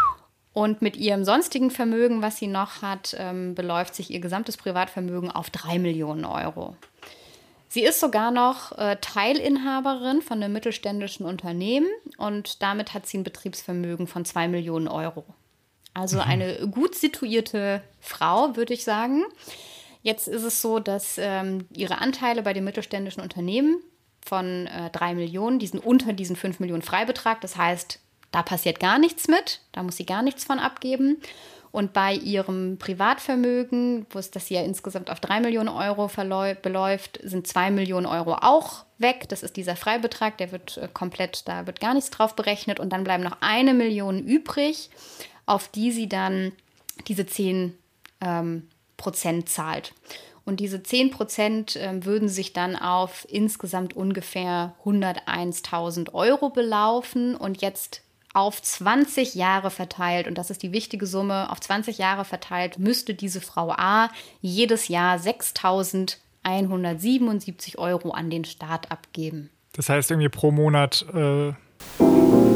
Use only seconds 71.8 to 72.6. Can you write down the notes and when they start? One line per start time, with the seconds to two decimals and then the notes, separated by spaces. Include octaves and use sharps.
72.00 C2 C3 E3 D#4 F4
72.16 E4 F#4
72.31 A#2 G3 C4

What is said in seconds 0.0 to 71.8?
Und mit ihrem sonstigen Vermögen, was sie noch hat, ähm, beläuft sich ihr gesamtes Privatvermögen auf 3 Millionen Euro. Sie ist sogar noch äh, Teilinhaberin von einem mittelständischen Unternehmen und damit hat sie ein Betriebsvermögen von 2 Millionen Euro. Also mhm. eine gut situierte Frau, würde ich sagen. Jetzt ist es so, dass ähm, ihre Anteile bei den mittelständischen Unternehmen von äh, 3 Millionen, die sind unter diesen 5 Millionen Freibetrag. Das heißt, da passiert gar nichts mit, da muss sie gar nichts von abgeben. Und bei ihrem Privatvermögen, wo es das ja insgesamt auf 3 Millionen Euro beläuft, sind 2 Millionen Euro auch weg. Das ist dieser Freibetrag, der wird äh, komplett, da wird gar nichts drauf berechnet. Und dann bleiben noch eine Million übrig auf die sie dann diese 10 ähm, Prozent zahlt. Und diese 10 Prozent äh, würden sich dann auf insgesamt ungefähr 101.000 Euro belaufen und jetzt auf 20 Jahre verteilt, und das ist die wichtige Summe, auf 20 Jahre verteilt müsste diese Frau A jedes Jahr 6.177 Euro an den Staat abgeben. Das heißt irgendwie pro Monat äh,